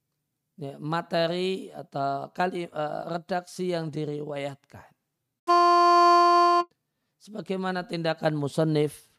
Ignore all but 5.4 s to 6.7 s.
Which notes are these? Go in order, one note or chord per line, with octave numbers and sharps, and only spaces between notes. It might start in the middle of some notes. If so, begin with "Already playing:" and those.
F4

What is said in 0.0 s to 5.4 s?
ya, materi atau kali uh, redaksi yang diriwayatkan.